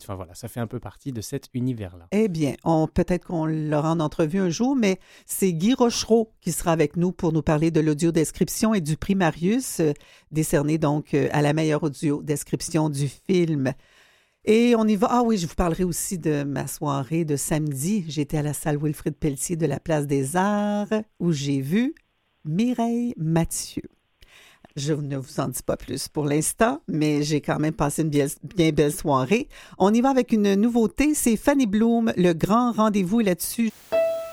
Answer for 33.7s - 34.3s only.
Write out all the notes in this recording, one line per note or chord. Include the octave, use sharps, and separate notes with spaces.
E5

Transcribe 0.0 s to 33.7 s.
Enfin voilà, ça fait un peu partie de cet univers-là. Eh bien, peut-être qu'on l'aura en entrevue un jour, mais c'est Guy Rochereau qui sera avec nous pour nous parler de l'audio-description et du prix Marius, décerné donc à la meilleure audio-description du film. Et on y va. Ah oui, je vous parlerai aussi de ma soirée de samedi. J'étais à la salle Wilfrid Pelletier de la Place des Arts où j'ai vu Mireille Mathieu. Je ne vous en dis pas plus pour l'instant, mais j'ai quand même passé une bien, belle soirée. On y va avec une nouveauté, c'est Fanny Bloom, le grand rendez-vous là-dessus.